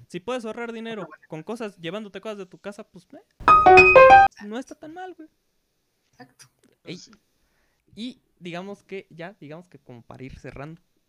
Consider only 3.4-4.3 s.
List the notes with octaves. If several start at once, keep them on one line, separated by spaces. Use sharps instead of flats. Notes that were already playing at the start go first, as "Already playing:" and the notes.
D#6
F#4
D#7
C5
G5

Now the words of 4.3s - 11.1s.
no está tan mal, güey. Exacto. Ey. Y digamos que ya, digamos que como para ir cerrando